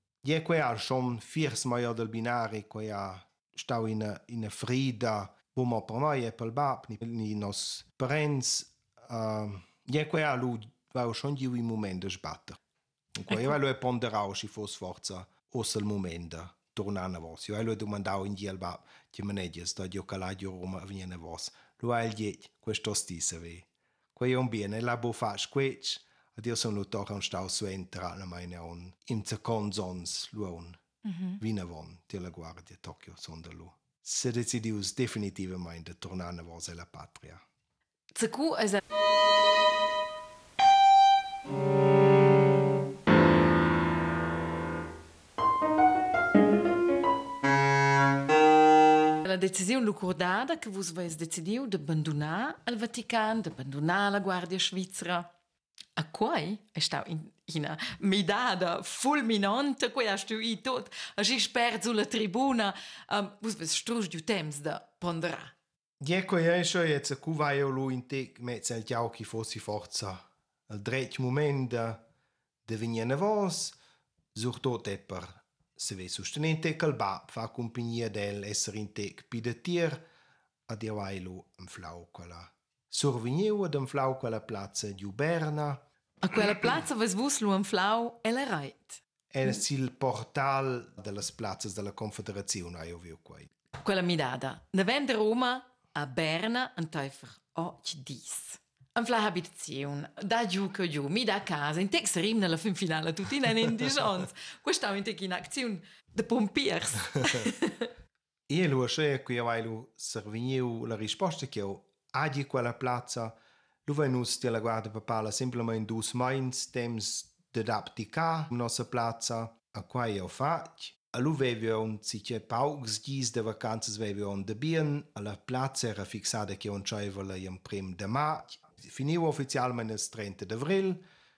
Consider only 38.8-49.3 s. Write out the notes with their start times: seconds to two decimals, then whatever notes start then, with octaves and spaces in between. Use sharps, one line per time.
38.93 D#5 B5
40.60 G5
41.49 C#3 F#3 G3
43.07 E2 G2 F3 A3
45.38 C6
45.62 D#4
45.78 F#5
45.95 F#4
46.14 F5
46.34 G#3
46.53 F4
46.65 F4
46.88 C#4
47.04 B5
47.43 C#3
48.29 D#3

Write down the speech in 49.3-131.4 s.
la deciziu lucurdada că vos veți decidiu de abandona al Vatican, de abandona la Guardia Svizzera. A quai è stata una midada fulminante, quei ha studiato tutto, ha sperso la tribuna, um, vos veți strugi du temps de pondera. Dico io che se cu vai o lui in te mezzo al chiao chi fossi forza al dretto momento de venire a vos, soprattutto e per se sostenente che il ba fa compagnia dell'essere in tec pidetir a dirvailo un flau quella. Sorvignevo d'un flau quella piazza di Uberna. A quella piazza vesvuslo un flau e la reit. È il portal delle plazze della Confederazione, io vi qua. Quella mi dada. Da vendere Roma a Berna un teifer o dis. An fla habitaziun, da giù che giù, mi da casa, in tex rim nella fin finale, tutti in indigence. Questa è in azione de pompiers. E lu asce qui availu servigneu la risposta che io agi quella plazza, lu venus de la guardia papala semplicemente dus mains temps de d'aptica nostra plazza, a qua io fac. A lu vevi un zice paugs gis de vacanzas vevi un de bien, a la plazza era fixada che un cioivola in prim de mac. Finiu ufficialmente il 30 d'avril,